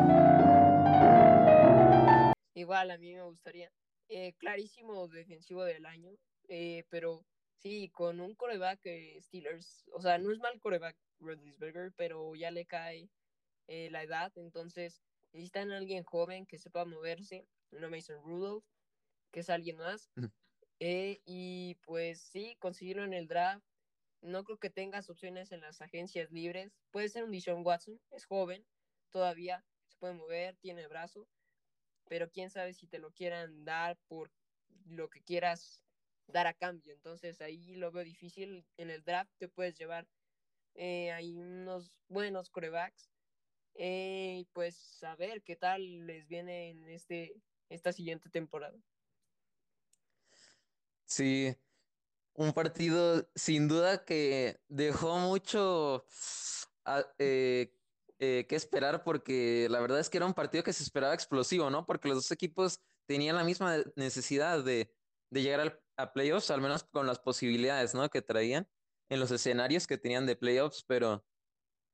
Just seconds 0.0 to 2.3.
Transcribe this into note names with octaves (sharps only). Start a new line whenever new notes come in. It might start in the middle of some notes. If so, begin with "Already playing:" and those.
Already playing: G1 F2 D3 F#5 G5
E5
F5
F#5
G#1 G2 D3 F5
G5
F#5
A#1 G#2 D#3 F5
E5
D#5
C2 A#2 E5
F#5
G5
A5